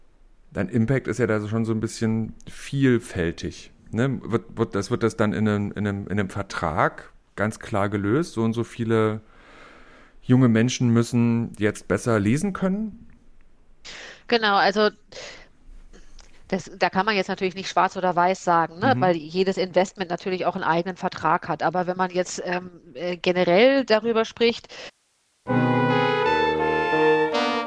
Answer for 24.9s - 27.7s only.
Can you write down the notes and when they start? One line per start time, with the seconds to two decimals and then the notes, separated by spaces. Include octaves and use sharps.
25.48 B2 D#3 C4 G#4 B4
25.89 G#4 A4
26.25 D#2 A5
26.59 F4 A5
26.92 D#3 A#4
27.33 A#3 B3 D4